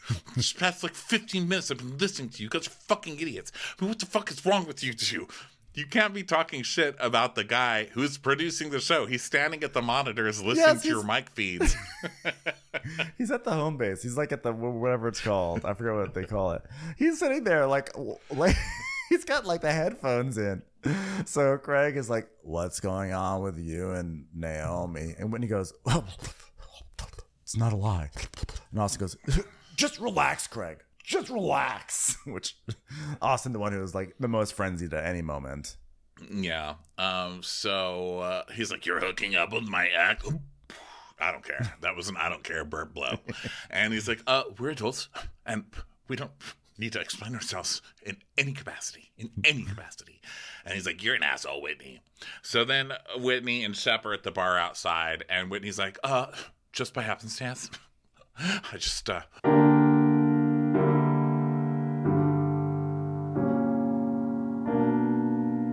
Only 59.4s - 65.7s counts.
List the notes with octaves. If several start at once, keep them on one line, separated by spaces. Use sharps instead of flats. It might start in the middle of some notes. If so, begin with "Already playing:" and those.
D3 A#3 D4 G4 A#4
D3 G3 A#3 E4
G2 D3 G3
A#2 G3 C#4
B2 A#3 D4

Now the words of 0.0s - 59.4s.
just past like 15 minutes, I've been listening to you because you're fucking idiots. I mean, what the fuck is wrong with you two? You can't be talking shit about the guy who's producing the show. He's standing at the monitors listening Yes, to your mic feeds. He's at the home base. He's like at the whatever it's called. I forget what they call it. He's sitting there like like he's got like the headphones in. So Craig is like, "What's going on with you and Naomi?" And Whitney goes, "It's not a lie." And Austen goes, "Just relax, Craig. Just relax." Which Austen, the one who was like the most frenzied at any moment. yeah. Um. So uh, he's like, "You're hooking up with my ex." I don't care. That was an I don't care burp blow. and he's like, "Uh, we're adults, and we don't need to explain ourselves in any capacity. In any capacity." And he's like, "You're an asshole, Whitney." So then Whitney and Shep are at the bar outside, and Whitney's like, "Uh, just by happenstance." I just uh,